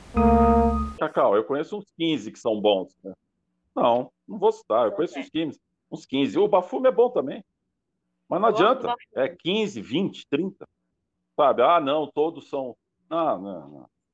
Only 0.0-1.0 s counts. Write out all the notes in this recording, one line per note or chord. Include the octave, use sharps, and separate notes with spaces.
C#2 A3 A#3 D#6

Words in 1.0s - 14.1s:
Cacau, eu conheço uns 15 que são bons. Né? Não, não vou citar, eu conheço é. uns 15. Uns 15. O Bafume é bom também. Mas não adianta. É 15, 20, 30. Sabe? Ah, não, todos são. Não, não, não.